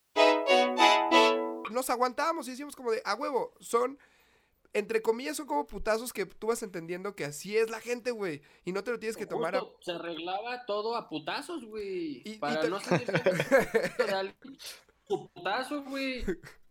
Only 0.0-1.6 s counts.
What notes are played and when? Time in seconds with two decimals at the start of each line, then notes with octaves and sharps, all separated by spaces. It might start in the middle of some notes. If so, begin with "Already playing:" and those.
0.15 D#4 G#4 B4 E5
0.47 B3 F#4 C#5
0.79 E4 G#4 D#5 F#5 A5
1.11 B3 E4 A4 C#5 E5